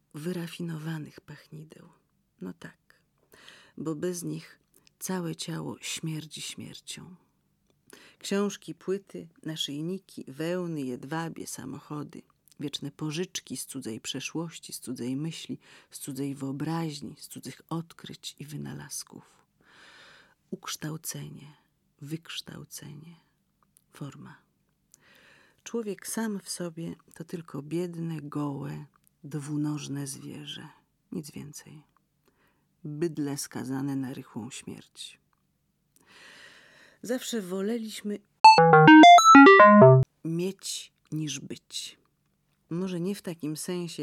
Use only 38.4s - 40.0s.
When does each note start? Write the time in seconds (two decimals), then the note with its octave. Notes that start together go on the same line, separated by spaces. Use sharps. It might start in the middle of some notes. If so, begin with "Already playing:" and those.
38.44 A5
38.58 E3
38.73 D#3
38.87 D#4
39.03 F5
39.18 E6
39.35 C#4
39.46 G4
39.60 G#3
39.82 C3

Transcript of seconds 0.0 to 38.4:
wyrafinowanych pachnideł. No tak, bo bez nich Całe ciało śmierdzi śmiercią. Książki, płyty, naszyjniki, wełny, jedwabie, samochody, wieczne pożyczki z cudzej przeszłości, z cudzej myśli, z cudzej wyobraźni, z cudzych odkryć i wynalazków. Ukształcenie, wykształcenie, forma. Człowiek sam w sobie to tylko biedne, gołe, dwunożne zwierzę, nic więcej bydle skazane na rychłą śmierć. Zawsze woleliśmy